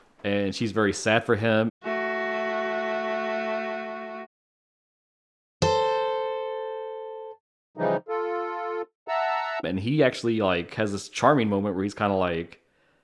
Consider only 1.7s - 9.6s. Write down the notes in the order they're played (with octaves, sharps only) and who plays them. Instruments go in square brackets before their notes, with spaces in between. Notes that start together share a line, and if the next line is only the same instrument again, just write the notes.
[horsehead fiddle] A3 F#4
[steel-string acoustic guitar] A4 C5
[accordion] C#3 E3 F3 G3 D#4
F4 A4
E5 F#5 A5 A#5 E6